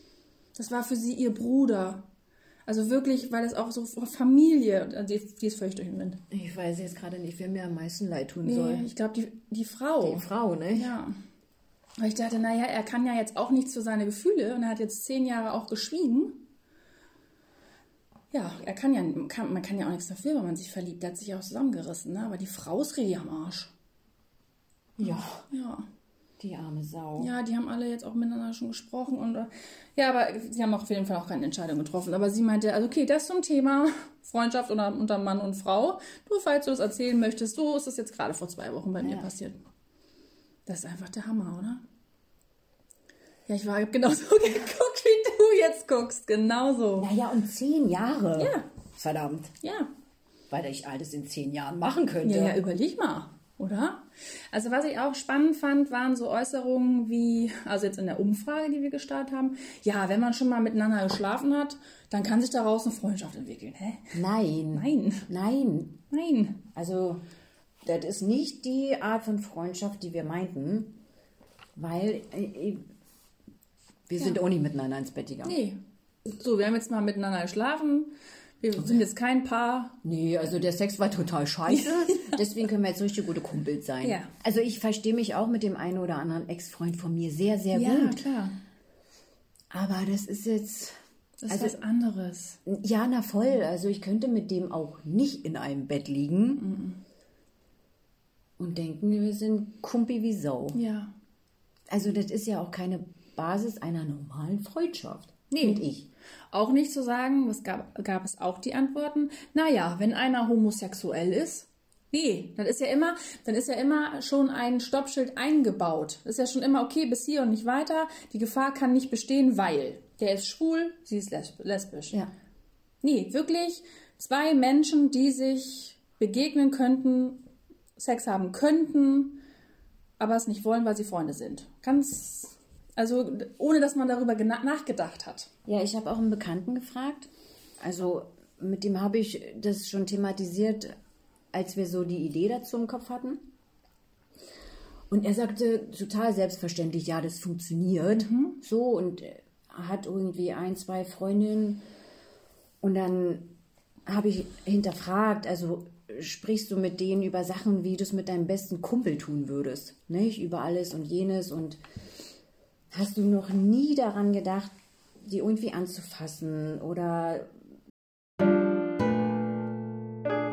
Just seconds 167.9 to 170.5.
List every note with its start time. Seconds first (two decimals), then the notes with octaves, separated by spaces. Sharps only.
168.39 F3 G3 D4
168.99 A#2 A3 B4
170.25 D4 G#4